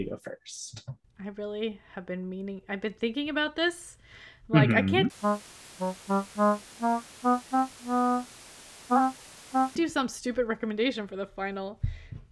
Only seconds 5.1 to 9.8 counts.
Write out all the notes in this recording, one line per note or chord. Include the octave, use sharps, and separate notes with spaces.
G#3
F#3
G3
G#3
A#3
B3
C4
B3
B3
C4
C4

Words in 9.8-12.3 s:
do some stupid recommendation for the final